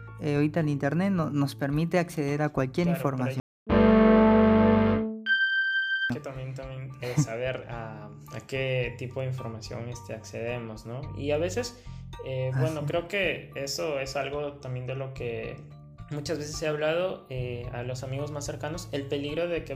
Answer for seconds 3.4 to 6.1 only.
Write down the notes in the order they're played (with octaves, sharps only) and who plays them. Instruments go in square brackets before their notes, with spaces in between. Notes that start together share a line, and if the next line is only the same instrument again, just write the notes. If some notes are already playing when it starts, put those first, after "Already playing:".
[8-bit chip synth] G1 G2 [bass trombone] A3
[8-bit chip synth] G6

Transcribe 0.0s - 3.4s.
Eh, ahorita el internet no- nos permite acceder a cualquier Claro, pero información.